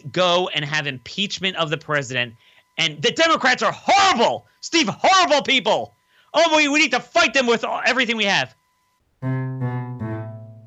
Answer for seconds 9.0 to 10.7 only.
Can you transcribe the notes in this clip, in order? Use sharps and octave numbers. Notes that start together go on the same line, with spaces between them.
C3
B2
A2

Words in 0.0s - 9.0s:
go and have impeachment of the president, and the Democrats are horrible. Steve, horrible people. Oh, we, we need to fight them with all, everything we have